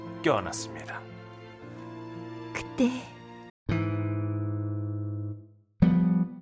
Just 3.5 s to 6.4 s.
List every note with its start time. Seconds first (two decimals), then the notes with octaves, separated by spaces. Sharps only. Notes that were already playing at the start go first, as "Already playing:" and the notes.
3.69 G#2 E3
5.82 F3 G3 B3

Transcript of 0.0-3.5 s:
껴안았습니다. 그때